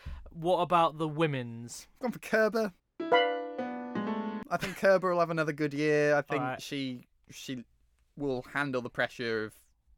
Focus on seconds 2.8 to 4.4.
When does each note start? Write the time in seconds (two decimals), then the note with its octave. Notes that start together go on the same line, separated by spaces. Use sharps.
3.00 E4
3.12 D4 B4 F5 B5
3.58 B3
3.95 G#3
4.07 A3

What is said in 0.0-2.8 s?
What about the women's? Gone for Kerber.